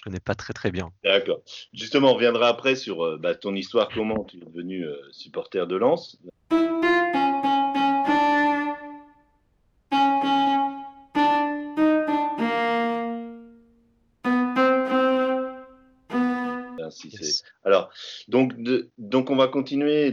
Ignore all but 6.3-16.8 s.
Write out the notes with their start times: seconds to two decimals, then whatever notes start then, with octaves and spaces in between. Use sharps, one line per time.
6.51 E4
6.82 F4
7.14 C#4
7.43 C#4
7.75 C#4
8.05 D4
9.92 C#4
10.22 C#4
11.15 D4
11.77 D#4
12.08 D4
12.39 A#3
14.24 B3
14.56 C4
14.87 C4
16.11 B3